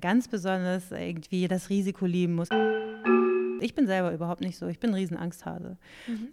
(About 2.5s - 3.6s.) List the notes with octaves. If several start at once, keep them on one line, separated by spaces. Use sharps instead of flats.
A3 A4 G5
A#3 F#4 G4